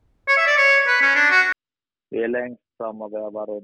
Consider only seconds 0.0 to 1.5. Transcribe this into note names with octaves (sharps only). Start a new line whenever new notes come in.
C#5
E5
D5
C#5
B4
C#4
D4
F#4